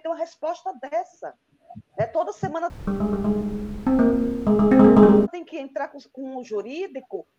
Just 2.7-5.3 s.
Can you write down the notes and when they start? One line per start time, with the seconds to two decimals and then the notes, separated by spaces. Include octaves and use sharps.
2.87 G3
3.00 G#3
3.13 G3
3.25 G#3
3.87 C4
3.99 A#3
4.47 G#3
4.59 G#3
4.71 C4
4.80 G#3
4.84 A#3
4.97 G#3
5.03 G3
5.08 G#3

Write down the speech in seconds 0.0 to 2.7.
ter uma resposta dessa. Né? Toda semana